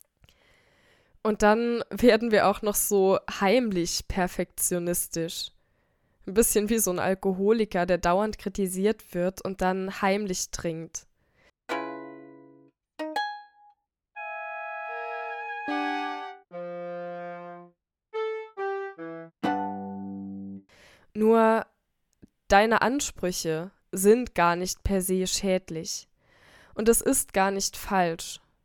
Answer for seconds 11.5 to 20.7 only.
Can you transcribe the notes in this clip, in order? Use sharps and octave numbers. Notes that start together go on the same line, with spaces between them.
C#3 E4 F4 B4
D#4
G#5
E5 F5 G#5
A#4
D4 G4 F#5 A5 D6
F3
A4
G4
E3
G2 D4 B4 F#5 A5